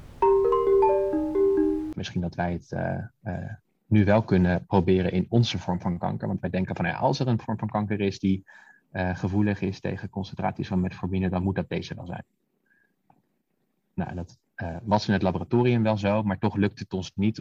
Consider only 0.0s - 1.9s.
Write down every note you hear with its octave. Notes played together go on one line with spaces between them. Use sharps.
G4 A#5
A#4
C6
G4
A5
D5
D#4
G4
D#4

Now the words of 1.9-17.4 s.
misschien dat wij het nu wel kunnen proberen in onze vorm van kanker. Want wij denken van, ja, als er een vorm van kanker is die gevoelig is tegen concentraties van metformine, dan moet dat deze wel zijn. Nou, dat was in het laboratorium wel zo, maar toch lukt het ons niet